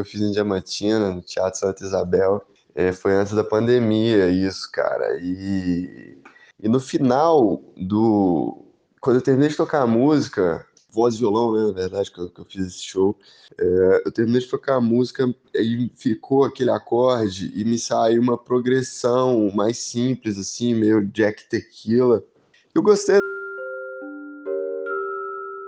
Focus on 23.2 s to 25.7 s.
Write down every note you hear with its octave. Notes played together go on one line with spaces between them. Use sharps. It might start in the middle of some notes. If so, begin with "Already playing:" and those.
Already playing: G4 F6
C5
D4
G4 A#4 C#5
F6
G4 E6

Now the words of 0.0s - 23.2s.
eu fiz em Diamantina, no Teatro Santa Isabel. É, foi antes da pandemia, isso, cara. E, e no final do. Quando eu terminei de tocar a música, voz e violão, né, na verdade, que eu, que eu fiz esse show, é, eu terminei de tocar a música e ficou aquele acorde e me saiu uma progressão mais simples, assim, meio Jack Tequila. Eu gostei